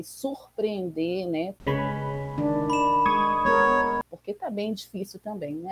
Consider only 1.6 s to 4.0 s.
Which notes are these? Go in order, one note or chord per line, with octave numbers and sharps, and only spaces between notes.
C#3 G#3 C#4 B4 C#5 B5
D#3 D4
B5 E7
G#3 C#6 D#6 G#6
G#3 B3 A#4 C#5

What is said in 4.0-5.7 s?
Porque está bem difícil também, né?